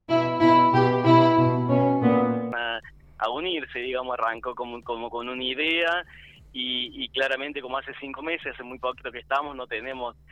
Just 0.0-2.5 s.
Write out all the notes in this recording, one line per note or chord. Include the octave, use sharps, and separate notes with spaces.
B2 E4
B2 E4
B2 G4
B2 E4
B2
B2 C#4
A#2 B3